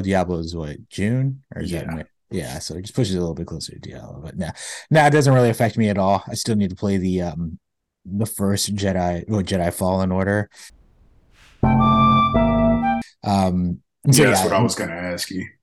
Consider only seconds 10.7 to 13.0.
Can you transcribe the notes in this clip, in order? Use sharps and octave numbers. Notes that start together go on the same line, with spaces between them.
F#1 C3 A3 G5
D6
G#1 A#3 E5
G5